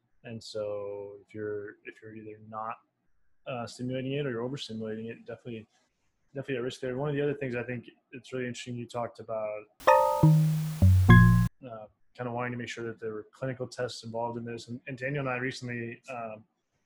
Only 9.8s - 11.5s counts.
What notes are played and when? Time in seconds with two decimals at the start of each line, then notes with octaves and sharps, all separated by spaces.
9.87 C5 D5 A5 A#5 D#6
10.23 D#3
10.82 F#2
11.09 G1 A#2 F3 C6 G#6